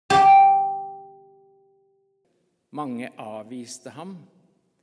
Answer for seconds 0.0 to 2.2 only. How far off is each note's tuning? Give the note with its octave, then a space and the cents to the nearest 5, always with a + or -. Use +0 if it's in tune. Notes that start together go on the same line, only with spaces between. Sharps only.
G4 +0